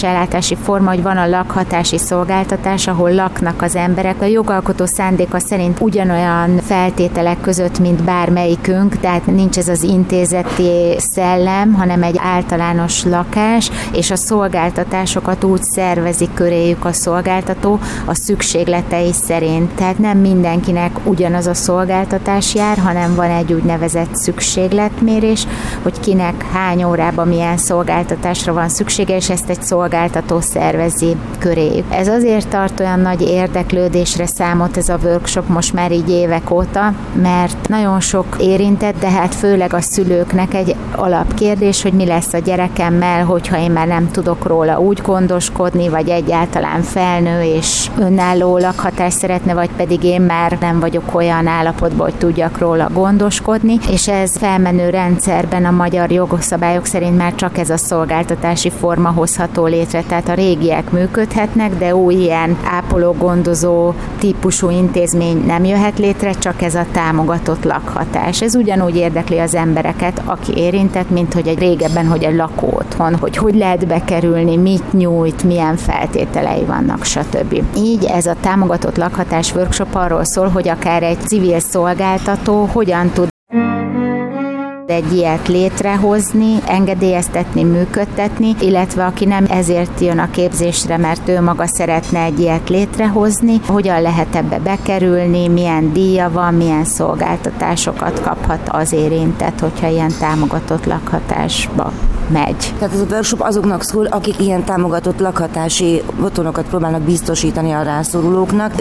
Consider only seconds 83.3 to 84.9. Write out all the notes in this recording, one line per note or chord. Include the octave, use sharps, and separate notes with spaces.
G2 D3 G3 A#3
B3
C#4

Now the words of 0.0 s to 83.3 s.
ellátási forma, hogy van a lakhatási szolgáltatás, ahol laknak az emberek. A jogalkotó szándéka szerint ugyanolyan feltételek között, mint bármelyikünk, tehát nincs ez az intézeti szellem, hanem egy általános lakás, és a szolgáltatásokat úgy szervezik köréjük a szolgáltató a szükségletei szerint. Tehát nem mindenkinek ugyanaz a szolgáltatás jár, hanem van egy úgynevezett szükségletmérés, hogy kinek hány órában milyen szolgáltatásra van szüksége, és ezt egy szolgáltató szervezi köré. Ez azért tart olyan nagy érdeklődésre számot ez a workshop most már így évek óta, mert nagyon sok érintett, de hát főleg a szülőknek egy alapkérdés, hogy mi lesz a gyerekemmel, hogyha én már nem tudok róla úgy gondoskodni, vagy egyáltalán felnő és önálló lakhatást szeretne, vagy pedig én már nem vagyok olyan állapotban, hogy tudjak róla gondoskodni, és ez felmenő rendszerben a magyar jogszabályok szerint már csak ez a szolgáltatási forma hozható létre, tehát a régiek működhetnek, de új ilyen ápoló-gondozó típusú intézmény nem jöhet létre, csak ez a támogatott lakhatás. Ez ugyanúgy érdekli az embereket, aki érintett, mint hogy egy régebben, hogy egy lakó otthon, hogy hogy lehet bekerülni, mit nyújt, milyen feltételei vannak, stb. Így ez a támogatott lakhatás workshop arról szól, hogy akár egy civil szolgáltató hogyan tud